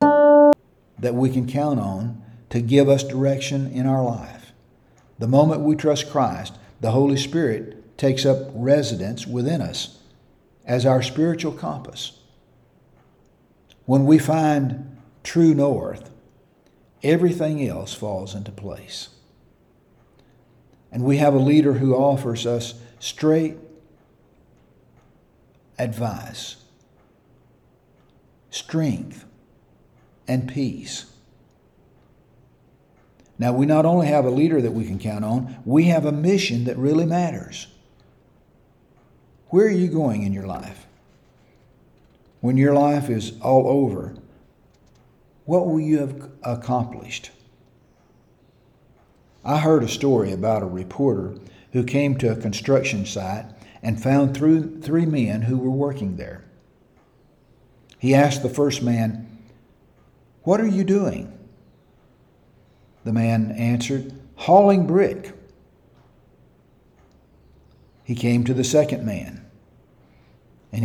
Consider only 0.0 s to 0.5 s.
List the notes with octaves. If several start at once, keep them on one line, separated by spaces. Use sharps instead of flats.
D4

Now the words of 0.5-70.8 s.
that we can count on to give us direction in our life. The moment we trust Christ, the Holy Spirit takes up residence within us as our spiritual compass. When we find true north, everything else falls into place. And we have a leader who offers us straight advice, strength, and peace. Now, we not only have a leader that we can count on, we have a mission that really matters. Where are you going in your life? When your life is all over, what will you have accomplished? I heard a story about a reporter who came to a construction site and found three men who were working there. He asked the first man, What are you doing? The man answered, Hauling brick. He came to the second man and